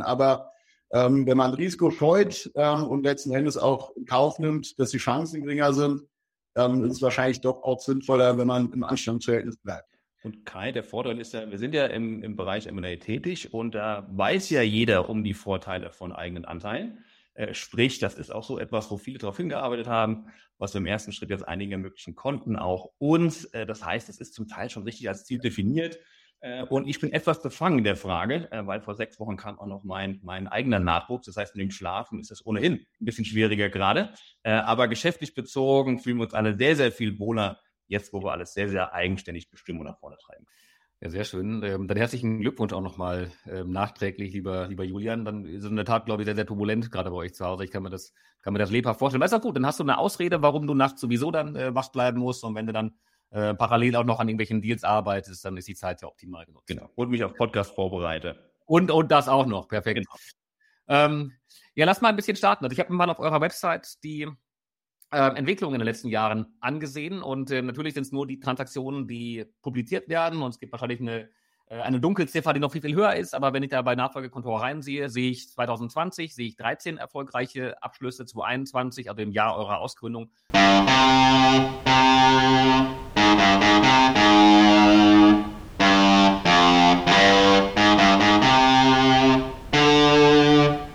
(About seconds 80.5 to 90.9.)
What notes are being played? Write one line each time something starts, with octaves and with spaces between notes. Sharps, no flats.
G2
C3
C3
G#2
G2
G#2
C3
G#2
G2
F2
F2
G2
G#2
G2
G#2
C3
D3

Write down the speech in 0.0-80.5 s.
Aber ähm, wenn man Risiko scheut ähm, und letzten Endes auch in Kauf nimmt, dass die Chancen geringer sind, ähm, ist es wahrscheinlich doch auch sinnvoller, wenn man im Anstandsverhältnis bleibt. Und Kai, der Vorteil ist ja, wir sind ja im, im Bereich M&A tätig und da weiß ja jeder um die Vorteile von eigenen Anteilen. Äh, sprich, das ist auch so etwas, wo viele darauf hingearbeitet haben, was wir im ersten Schritt jetzt einige ermöglichen konnten, auch uns. Äh, das heißt, es ist zum Teil schon richtig als Ziel definiert. Äh, und ich bin etwas befangen der Frage, äh, weil vor sechs Wochen kam auch noch mein, mein eigener Nachwuchs. Das heißt, mit dem Schlafen ist es ohnehin ein bisschen schwieriger gerade. Äh, aber geschäftlich bezogen fühlen wir uns alle sehr, sehr viel wohler jetzt, wo wir alles sehr, sehr eigenständig bestimmen und nach vorne treiben. Ja, sehr schön. Ähm, dann herzlichen Glückwunsch auch nochmal ähm, nachträglich, lieber, lieber Julian. Dann ist es in der Tat, glaube ich, sehr, sehr turbulent, gerade bei euch zu Hause. Ich kann mir das, kann mir das lebhaft vorstellen. Aber ist auch gut, dann hast du eine Ausrede, warum du nachts sowieso dann äh, wach bleiben musst. Und wenn du dann äh, parallel auch noch an irgendwelchen Deals arbeitest, dann ist die Zeit ja optimal genutzt. Genau. Und mich auf Podcast vorbereite. Und, und das auch noch. Perfekt. Genau. Ähm, ja, lass mal ein bisschen starten. Also ich habe mal auf eurer Website die Entwicklung in den letzten Jahren angesehen. Und äh, natürlich sind es nur die Transaktionen, die publiziert werden. Und es gibt wahrscheinlich eine, äh, eine Dunkelziffer, die noch viel, viel höher ist. Aber wenn ich da bei Nachfolgekontor reinsehe, sehe ich 2020, sehe ich 13 erfolgreiche Abschlüsse, 2021, also im Jahr eurer Ausgründung,